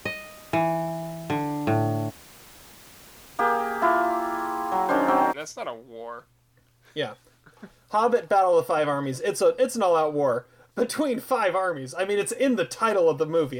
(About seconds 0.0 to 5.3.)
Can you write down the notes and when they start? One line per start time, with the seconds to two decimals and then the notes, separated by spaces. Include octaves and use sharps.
0.05 D#5
0.53 E3
1.30 D3
1.67 A2
3.39 A#3 G4 G#4
3.82 E4 F4
4.72 F#3
4.89 D#3 C#4 D4 C5
5.08 F#3 C4 G5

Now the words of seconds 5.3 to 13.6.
That's not a war. Yeah. Hobbit Battle of the Five Armies. It's a it's an all out war between five armies. I mean, it's in the title of the movie.